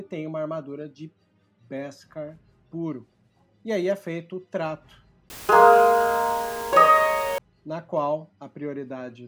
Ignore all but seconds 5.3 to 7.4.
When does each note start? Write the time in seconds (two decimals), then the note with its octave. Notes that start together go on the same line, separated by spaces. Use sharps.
5.49 G#3 A#3
6.73 C#5 D#5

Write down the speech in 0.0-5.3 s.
tem uma armadura de Beskar puro. E aí é feito o trato,